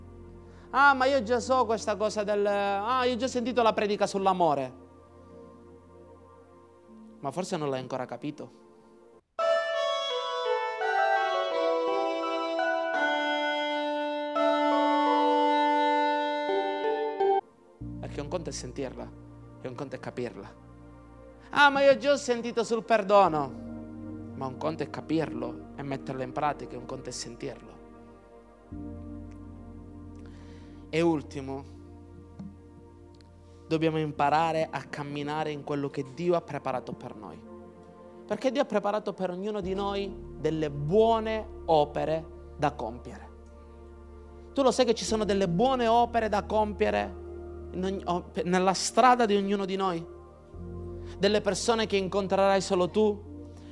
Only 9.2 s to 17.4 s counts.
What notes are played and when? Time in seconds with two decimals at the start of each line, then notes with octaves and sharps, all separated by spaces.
9.39 D5 E5 E6
9.75 C#5
10.10 B4
10.45 A4
10.81 G4 F#5 F#6
10.98 E5 E6
11.16 F#4
11.34 C#5 C#6
11.51 E4 B4 B5
11.88 G4 G5
12.23 E5 E6
12.59 F#5 F#6
12.94 D4 F#5 F#6
14.36 D4 E5 E6
14.72 C#5 C#6
15.06 B4 B5
16.49 G4 G5
16.84 A4 A5
17.20 G4 G5